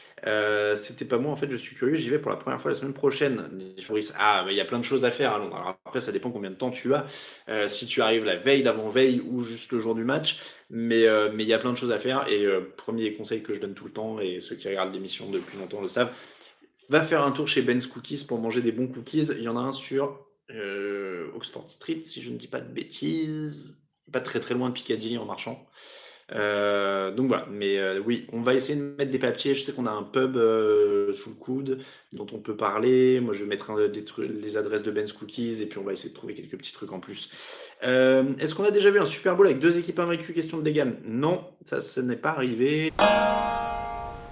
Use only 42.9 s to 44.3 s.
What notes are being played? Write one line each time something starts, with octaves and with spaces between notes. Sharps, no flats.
G3 G#3 A#3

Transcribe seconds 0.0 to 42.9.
Euh, c'était pas moi, en fait, je suis curieux, j'y vais pour la première fois la semaine prochaine. ah, il y a plein de choses à faire à Londres. Après, ça dépend combien de temps tu as. Euh, si tu arrives la veille, l'avant-veille ou juste le jour du match. Mais euh, mais il y a plein de choses à faire. Et premier conseil que je donne tout le temps, et ceux qui regardent l'émission depuis longtemps le savent, va faire un tour chez Ben's Cookies pour manger des bons cookies. Il y en a un sur Oxford Street, si je ne dis pas de bêtises. Pas très très loin de Piccadilly en marchant. Euh, donc voilà, mais euh, oui, on va essayer de mettre des papiers. Je sais qu'on a un pub euh, sous le coude dont on peut parler. Moi, je vais mettre les adresses de Ben's Cookies et puis on va essayer de trouver quelques petits trucs en plus. Est-ce qu'on a déjà vu un Super Bowl avec deux équipes invaincues? Question de dégâts Non, ça, ce n'est pas arrivé.